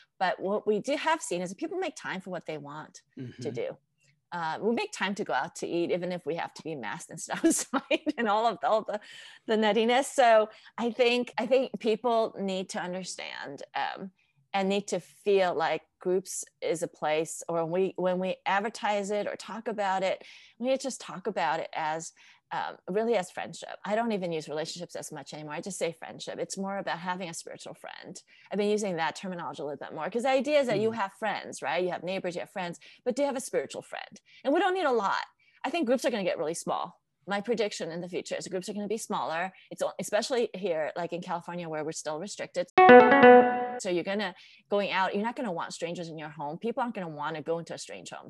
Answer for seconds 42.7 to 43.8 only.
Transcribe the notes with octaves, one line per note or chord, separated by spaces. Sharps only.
F#4
B3
A4
C#4
B3